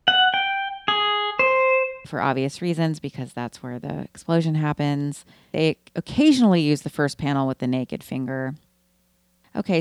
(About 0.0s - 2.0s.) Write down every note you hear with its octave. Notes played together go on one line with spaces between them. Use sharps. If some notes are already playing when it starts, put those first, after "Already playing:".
F#5
G5
G#4
C5